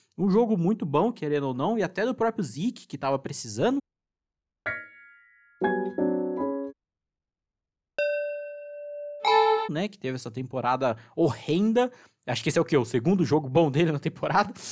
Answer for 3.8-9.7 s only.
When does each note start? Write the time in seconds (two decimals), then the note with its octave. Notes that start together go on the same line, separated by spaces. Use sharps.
4.66 F6 G#6 A#6 B6 C#7
5.61 F#3 G3 B3 B4 G#5 G#6
5.98 F#3 C4 D4
6.37 C#4 G#4 B5
7.98 D5
9.25 A4 G#5 A5 B5